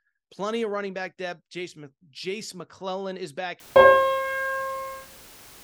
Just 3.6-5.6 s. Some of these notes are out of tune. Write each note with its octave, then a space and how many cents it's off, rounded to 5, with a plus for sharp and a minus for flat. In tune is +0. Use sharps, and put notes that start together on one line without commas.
C5 +35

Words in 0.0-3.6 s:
Plenty of running back depth. Jace, Jase McClellan is back.